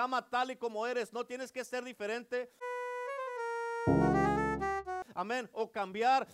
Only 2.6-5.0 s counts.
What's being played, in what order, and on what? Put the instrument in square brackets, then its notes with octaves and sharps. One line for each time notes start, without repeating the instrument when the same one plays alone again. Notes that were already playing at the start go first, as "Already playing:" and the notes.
Already playing: [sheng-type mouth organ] B4
C#5
C5
B4
A#4
[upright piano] C#2 C#3 E3
[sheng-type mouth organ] F#4
G4
G#4
A4
G4
F#4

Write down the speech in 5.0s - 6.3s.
amén, o cambiar.